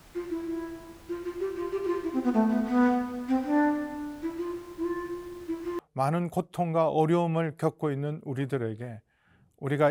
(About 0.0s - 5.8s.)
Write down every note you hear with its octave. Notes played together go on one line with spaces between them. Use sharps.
F4
E4
E4
F4
F4
G4
F4
G4
G4
F4
E4
C4
B3
A3
B3
B3
C4
D4
E4
F4
E4
F4
E4
F4